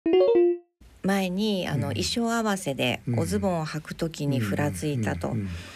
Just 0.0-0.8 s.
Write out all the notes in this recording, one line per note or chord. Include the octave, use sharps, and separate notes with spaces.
E4
F#4
C#5
A#4
F4